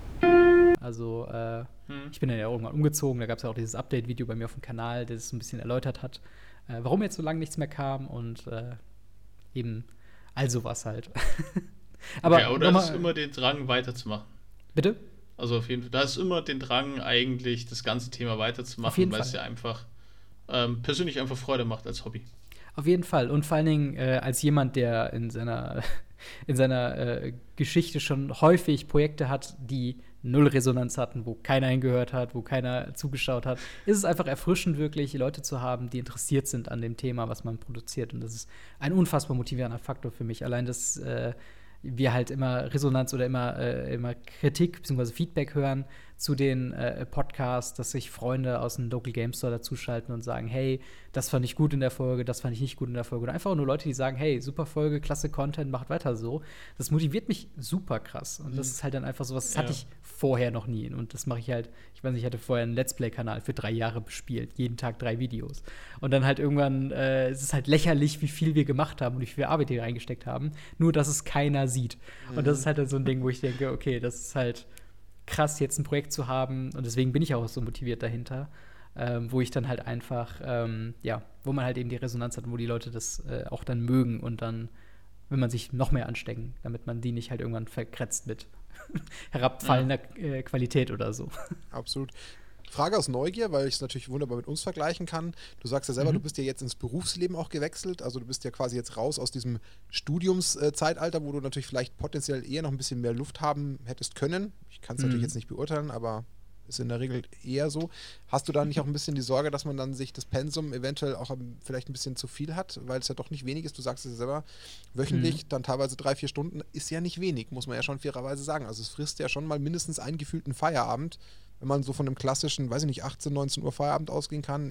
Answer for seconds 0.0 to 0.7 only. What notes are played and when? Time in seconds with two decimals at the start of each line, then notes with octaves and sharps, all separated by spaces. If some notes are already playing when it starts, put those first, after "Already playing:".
0.23 F4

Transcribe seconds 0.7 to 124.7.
Also äh, hm. ich bin dann ja irgendwann umgezogen, da gab es ja auch dieses Update-Video bei mir auf dem Kanal, das es ein bisschen erläutert hat, äh, warum jetzt so lange nichts mehr kam und äh, eben also was halt. Aber ja, oder ist immer den Drang weiterzumachen. Bitte? Also auf jeden Fall, da ist immer den Drang eigentlich, das ganze Thema weiterzumachen, weil es ja einfach ähm, persönlich einfach Freude macht als Hobby. Auf jeden Fall. Und vor allen Dingen äh, als jemand, der in seiner, in seiner äh, Geschichte schon häufig Projekte hat, die null Resonanz hatten, wo keiner hingehört hat, wo keiner zugeschaut hat, ist es einfach erfrischend, wirklich Leute zu haben, die interessiert sind an dem Thema, was man produziert. Und das ist ein unfassbar motivierender Faktor für mich. Allein das äh, wir halt immer Resonanz oder immer, äh, immer Kritik bzw. Feedback hören zu den äh, Podcasts, dass sich Freunde aus dem Local Game Store dazuschalten und sagen, hey, das fand ich gut in der Folge, das fand ich nicht gut in der Folge. Oder einfach nur Leute, die sagen, hey, super Folge, klasse Content, macht weiter so. Das motiviert mich super krass. Und das mhm. ist halt dann einfach so was, das ja. hatte ich vorher noch nie. Und das mache ich halt, ich weiß nicht, ich hatte vorher einen Let's Play-Kanal für drei Jahre bespielt, jeden Tag drei Videos. Und dann halt irgendwann äh, es ist halt lächerlich, wie viel wir gemacht haben und wie viel Arbeit wir reingesteckt haben, nur dass es keiner sieht. Mhm. Und das ist halt so ein Ding, wo ich denke, okay, das ist halt krass, jetzt ein Projekt zu haben. Und deswegen bin ich auch so motiviert dahinter. Ähm, wo ich dann halt einfach, ähm, ja, wo man halt eben die Resonanz hat und wo die Leute das äh, auch dann mögen und dann will man sich noch mehr anstecken, damit man die nicht halt irgendwann verkretzt mit herabfallender ja. äh, Qualität oder so. Absolut. Frage aus Neugier, weil ich es natürlich wunderbar mit uns vergleichen kann. Du sagst ja selber, mhm. du bist ja jetzt ins Berufsleben auch gewechselt. Also du bist ja quasi jetzt raus aus diesem Studiumszeitalter, wo du natürlich vielleicht potenziell eher noch ein bisschen mehr Luft haben hättest können. Ich kann es mhm. natürlich jetzt nicht beurteilen, aber ist in der Regel eher so. Hast du da nicht auch ein bisschen die Sorge, dass man dann sich das Pensum eventuell auch vielleicht ein bisschen zu viel hat, weil es ja doch nicht wenig ist? Du sagst es ja selber, wöchentlich mhm. dann teilweise drei, vier Stunden ist ja nicht wenig, muss man ja schon fairerweise sagen. Also es frisst ja schon mal mindestens einen gefühlten Feierabend wenn man so von einem klassischen, weiß ich nicht, 18, 19 Uhr Feierabend ausgehen kann,